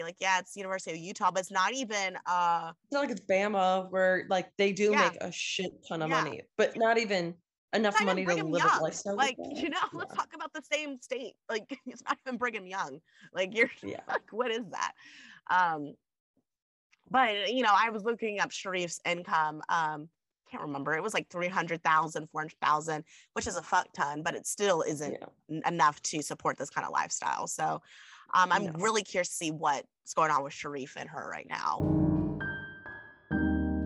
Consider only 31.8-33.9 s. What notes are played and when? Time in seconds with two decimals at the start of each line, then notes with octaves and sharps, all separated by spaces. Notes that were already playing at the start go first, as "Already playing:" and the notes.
Already playing: G1 F2 D#3 G#3 D4
32.40 G6
32.86 G#6
33.31 D#2 D#3 G3 C4 D#4 G6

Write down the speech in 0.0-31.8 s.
Like, yeah, it's University of Utah, but it's not even uh it's not like it's Bama where like they do yeah. make a shit ton of yeah. money, but not even enough money to live young. a lifestyle. Like, you know, yeah. let's talk about the same state. Like, it's not even Brigham Young. Like, you're yeah. like, what is that? Um, but you know, I was looking up Sharrieff's income. Um, can't remember. It was like 300,000, 400,000, which is a fuck ton, but it still isn't yeah. enough to support this kind of lifestyle. So um, I'm no. really curious to see what's going on with Sharif and her right now.